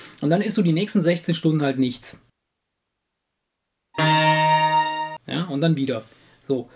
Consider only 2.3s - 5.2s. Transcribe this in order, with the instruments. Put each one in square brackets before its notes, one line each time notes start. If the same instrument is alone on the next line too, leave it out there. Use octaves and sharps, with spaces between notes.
[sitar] D#3 [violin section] A#5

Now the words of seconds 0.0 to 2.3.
Und dann isst du die nächsten 16 Stunden halt nichts.